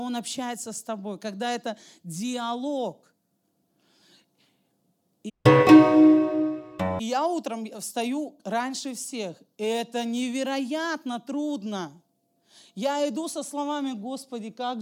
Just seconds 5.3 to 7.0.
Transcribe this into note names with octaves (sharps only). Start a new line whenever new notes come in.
C#3 B3 D#4
D#4 F#4
F#2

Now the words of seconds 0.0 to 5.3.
Он общается с тобой, когда это диалог. И